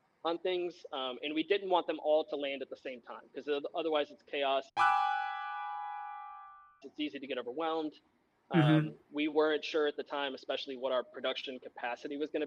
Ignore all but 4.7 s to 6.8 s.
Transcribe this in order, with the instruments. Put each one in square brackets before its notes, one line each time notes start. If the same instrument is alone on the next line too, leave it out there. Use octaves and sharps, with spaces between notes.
[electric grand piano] G5 G#5 B5 D6 E6 F#6